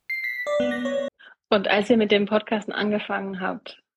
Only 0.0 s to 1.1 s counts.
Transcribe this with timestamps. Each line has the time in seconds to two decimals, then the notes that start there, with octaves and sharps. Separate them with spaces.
0.10 C7
0.24 B6
0.47 D5
0.60 B3
0.71 A#6
0.85 C#5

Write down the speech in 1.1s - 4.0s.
Und als ihr mit dem Podcasten angefangen habt,